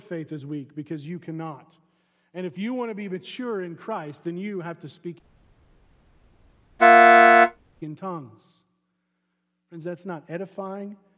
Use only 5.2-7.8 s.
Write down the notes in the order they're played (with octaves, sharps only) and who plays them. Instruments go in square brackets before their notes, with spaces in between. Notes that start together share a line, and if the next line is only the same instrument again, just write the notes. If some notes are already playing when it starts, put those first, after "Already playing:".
[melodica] A#3 F4 E5 F#5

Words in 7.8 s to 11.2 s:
in tongues. Friends, that's not edifying,